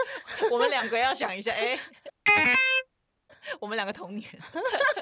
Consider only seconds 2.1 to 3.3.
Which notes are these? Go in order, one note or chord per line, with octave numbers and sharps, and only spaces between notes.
G#4
D#4
B3
C5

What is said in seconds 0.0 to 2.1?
我们两个要想一下，哎、